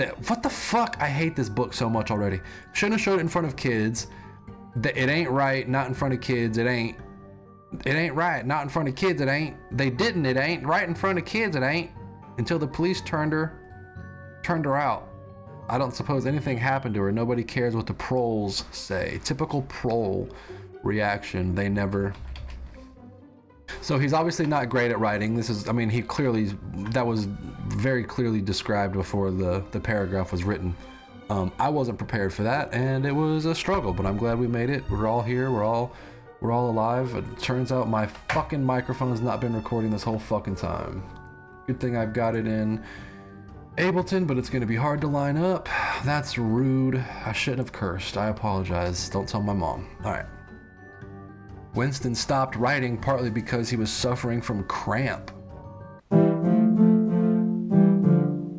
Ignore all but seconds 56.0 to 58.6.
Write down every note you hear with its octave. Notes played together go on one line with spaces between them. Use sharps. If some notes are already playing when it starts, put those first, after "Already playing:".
E3 G3
F3 A3
F3 A3
F3 A3
E3 G3
D3 F3